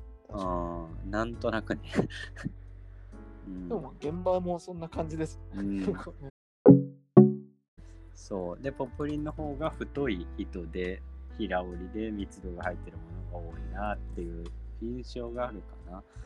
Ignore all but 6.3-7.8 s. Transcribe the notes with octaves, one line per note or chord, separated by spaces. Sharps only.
C#3 F#3 C#4 G#4 B4
C#3 G#3 C#4 F#4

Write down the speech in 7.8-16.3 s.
そう。で、ポプリンの方が太い糸で、平織りで密度が入ってるものが多いなっていう印象があるかな。